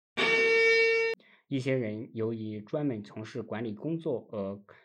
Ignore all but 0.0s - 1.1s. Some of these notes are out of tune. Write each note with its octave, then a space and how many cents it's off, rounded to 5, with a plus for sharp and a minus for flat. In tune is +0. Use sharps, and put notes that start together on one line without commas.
A#4 -45